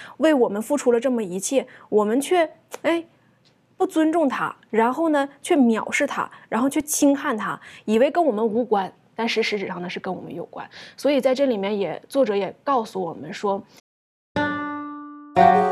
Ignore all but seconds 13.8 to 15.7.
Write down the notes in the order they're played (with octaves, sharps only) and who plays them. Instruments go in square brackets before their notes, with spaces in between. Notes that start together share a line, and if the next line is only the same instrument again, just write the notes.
[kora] D4
[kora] F#3 F#4 G4 [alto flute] F5
[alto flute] G#4